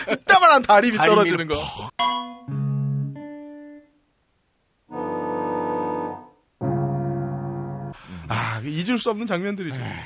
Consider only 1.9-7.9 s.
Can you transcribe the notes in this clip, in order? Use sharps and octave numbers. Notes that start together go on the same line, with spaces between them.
B3 F5 B5 C#6
C#3 G#3
D4
G2 D3 F3 B3 D#4
G1 C#2 C#3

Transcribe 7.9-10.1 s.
아 잊을 수 없는 장면들이죠.